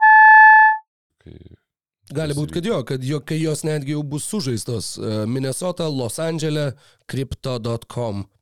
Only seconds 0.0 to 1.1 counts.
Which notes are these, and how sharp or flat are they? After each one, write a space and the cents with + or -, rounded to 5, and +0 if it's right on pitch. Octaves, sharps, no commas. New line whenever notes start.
A5 -25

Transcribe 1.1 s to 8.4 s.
kai... Gali būti, kad jo, kad jo, kai jos netgi jau bus sužaistos e, Minnesota, Los Andželė, crypto.com